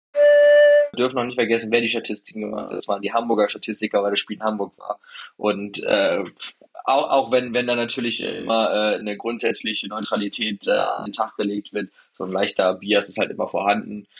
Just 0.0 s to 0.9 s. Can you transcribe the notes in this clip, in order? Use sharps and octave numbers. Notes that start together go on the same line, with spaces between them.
D5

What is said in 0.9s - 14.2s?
dürfen auch nicht vergessen, wer die Statistiken gemacht hat. Das waren die Hamburger Statistiker, weil das Spiel in Hamburg war. Und äh, auch, auch wenn, wenn da natürlich immer äh, eine grundsätzliche Neutralität äh, an den Tag gelegt wird, so ein leichter Bias ist halt immer vorhanden,